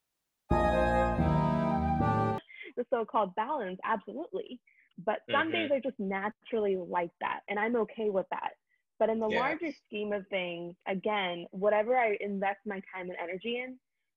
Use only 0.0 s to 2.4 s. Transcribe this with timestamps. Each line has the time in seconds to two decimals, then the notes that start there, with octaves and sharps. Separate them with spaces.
0.51 A#1 F4 D#5 G#5 D#6
0.72 C5
1.18 D#2 D#3 F#3 A#3 D#4 E4 G5
2.00 A2 D4 G4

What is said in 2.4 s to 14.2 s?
the so-called balance absolutely. But some mm-hmm. days are just naturally like that and i'm okay with that but in the yeah. larger scheme of things again whatever i invest my time and energy in